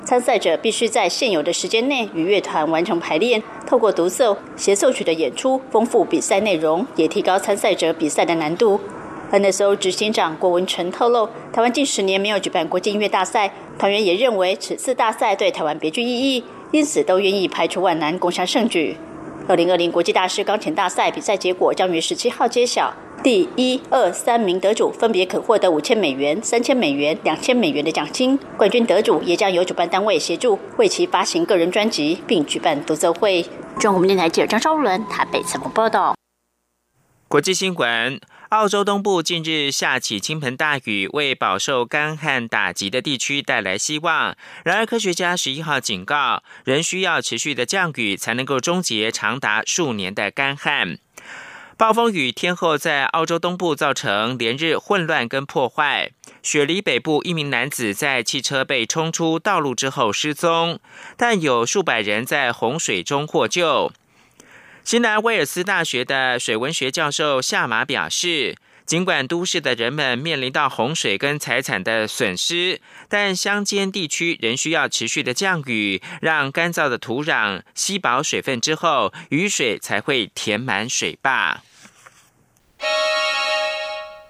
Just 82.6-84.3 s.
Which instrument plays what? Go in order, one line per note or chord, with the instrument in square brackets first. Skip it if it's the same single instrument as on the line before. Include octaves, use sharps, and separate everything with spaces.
[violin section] C#5 D#5 G#5 C#6 E6 F6